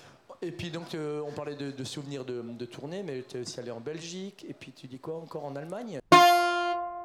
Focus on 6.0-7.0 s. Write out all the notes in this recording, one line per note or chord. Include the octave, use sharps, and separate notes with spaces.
F4